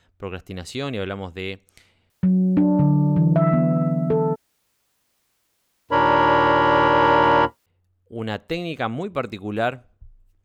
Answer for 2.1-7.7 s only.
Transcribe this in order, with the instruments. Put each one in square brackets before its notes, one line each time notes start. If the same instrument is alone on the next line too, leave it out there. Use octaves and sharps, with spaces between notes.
[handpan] F#3
D4
D3
E3
E5
B3
A4
[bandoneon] D#2 A#2 D4 A#4 C#5 B5